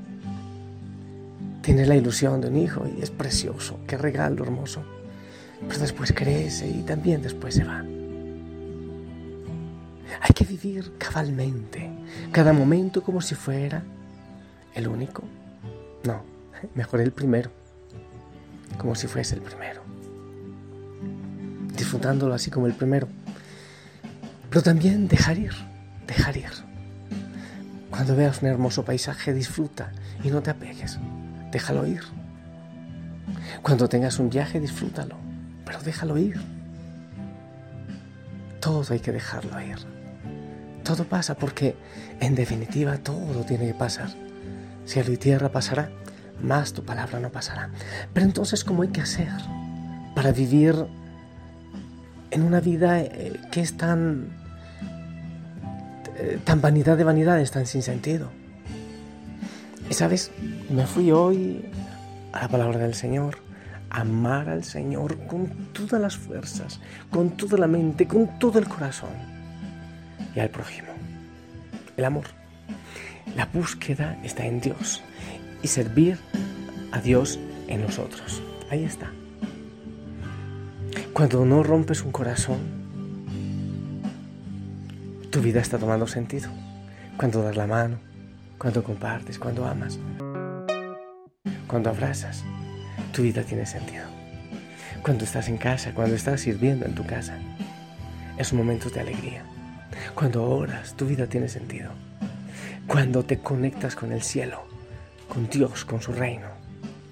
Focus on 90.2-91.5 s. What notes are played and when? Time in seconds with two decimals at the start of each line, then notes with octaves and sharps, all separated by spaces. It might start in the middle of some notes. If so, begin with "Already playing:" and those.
Already playing: C#3
90.35 F#3
90.68 F#4 D#5